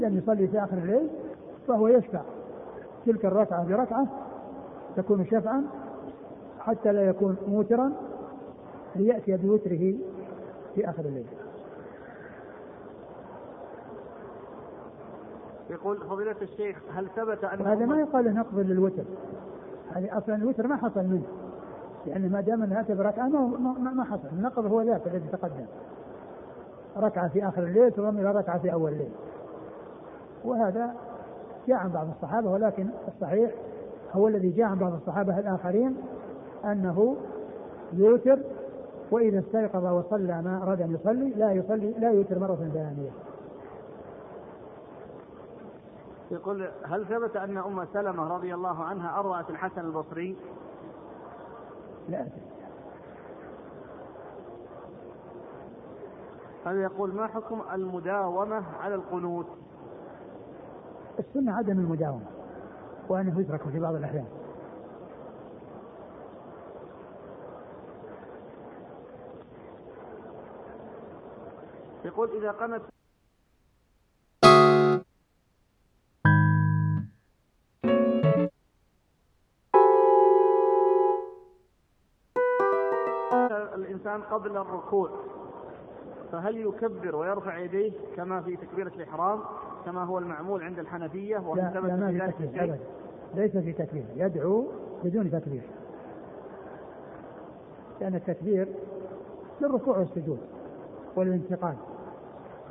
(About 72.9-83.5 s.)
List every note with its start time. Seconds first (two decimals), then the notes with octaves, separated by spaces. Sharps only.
74.43 D2 G#4 E5 C6 C#6 D#6
76.25 G#2 D#3 B5 G6 G#6
77.84 A3 A#3 C4 F#4 C#5
78.23 D#3 A4 C#5 E5
78.35 F3 D4 A4
79.74 F#4 G4 A4 C5 G#5 B5
82.36 B4
82.60 G4
82.72 E5
82.92 A#4
83.07 E5
83.31 B3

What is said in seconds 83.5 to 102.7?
الإنسان قبل الركوع فهل يكبر ويرفع يديه كما في تكبيرة الإحرام كما هو المعمول عند الحنفية وهل لا, لا ما في تكبير أبدا. ليس في تكبير يدعو بدون تكبير. لأن التكبير للركوع والسجود والانتقال.